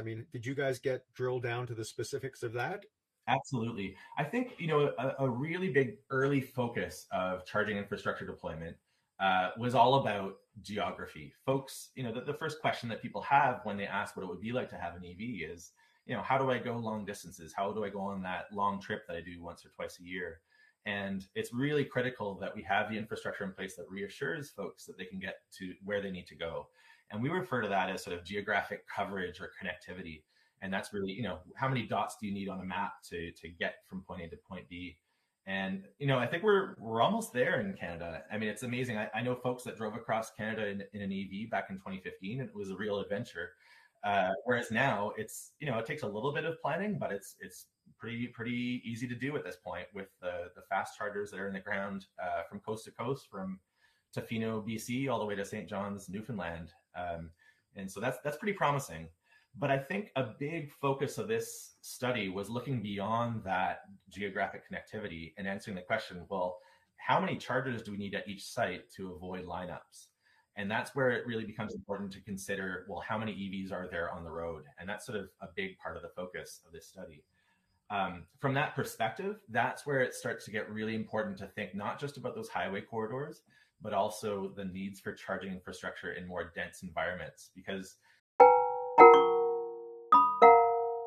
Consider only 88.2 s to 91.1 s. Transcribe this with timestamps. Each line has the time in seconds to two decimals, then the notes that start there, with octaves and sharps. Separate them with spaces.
88.40 B4 G5 G#5 A#5
88.98 F4 A#4 F#5 G5 A5 A#5
89.14 C#6
90.12 B5 D#6
90.42 A#4 F5 F#5 A#5